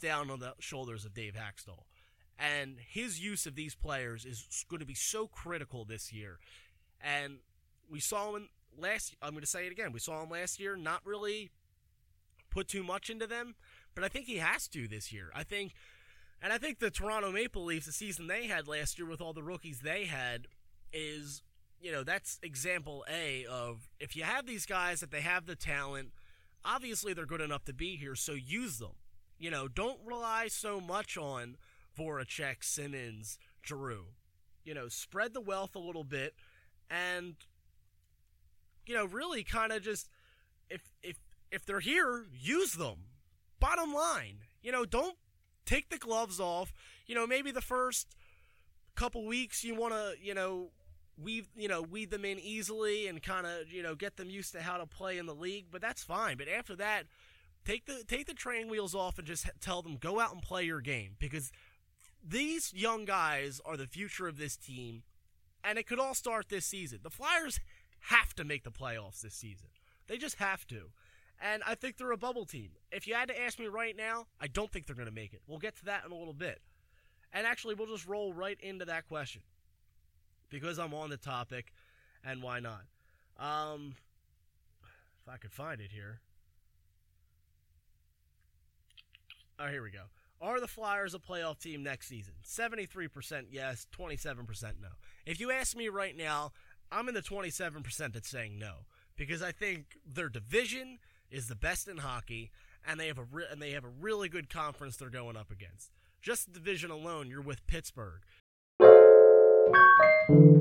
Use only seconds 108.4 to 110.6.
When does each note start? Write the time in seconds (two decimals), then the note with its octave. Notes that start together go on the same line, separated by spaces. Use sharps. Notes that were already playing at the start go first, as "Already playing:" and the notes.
108.80 F#4 A4 C5 C#5 D#5 F5
109.74 C#6 G6 G#6
110.00 D#5 C7
110.29 D3 E3